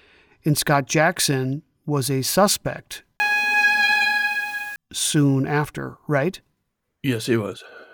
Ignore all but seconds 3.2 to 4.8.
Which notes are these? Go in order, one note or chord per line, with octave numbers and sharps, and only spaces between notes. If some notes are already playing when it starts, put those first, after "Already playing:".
Already playing: G#5